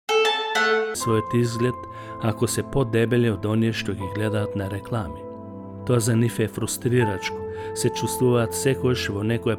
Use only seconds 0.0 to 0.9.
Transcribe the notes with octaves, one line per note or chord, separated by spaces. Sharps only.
A4
A5
A3 F#5